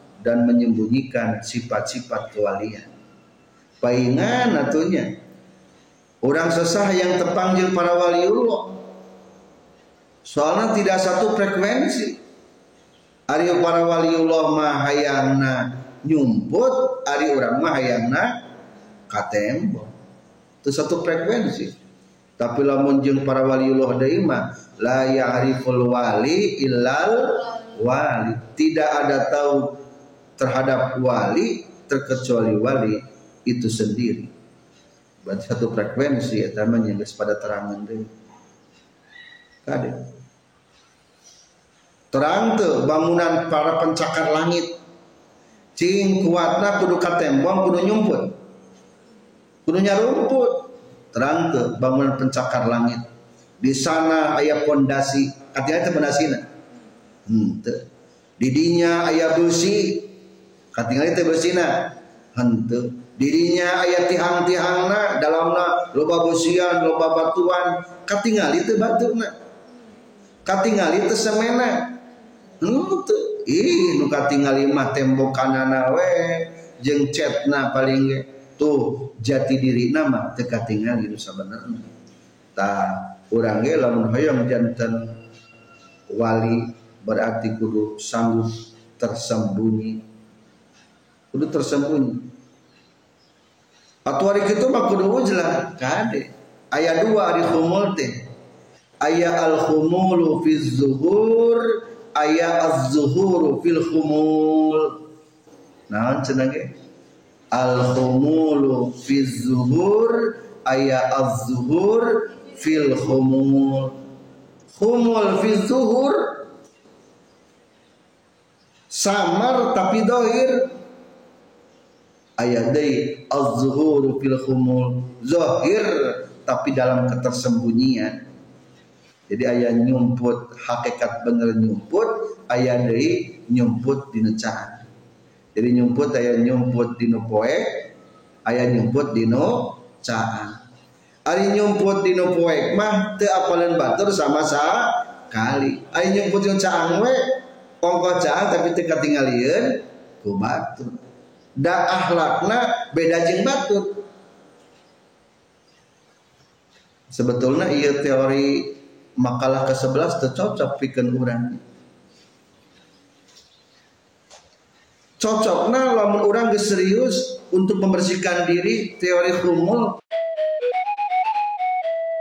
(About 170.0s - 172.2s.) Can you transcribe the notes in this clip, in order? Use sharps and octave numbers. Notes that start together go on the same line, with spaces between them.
E5
D#5
B4
F#5
G#5
G#5
F#5
A5
G#5
F#5
E5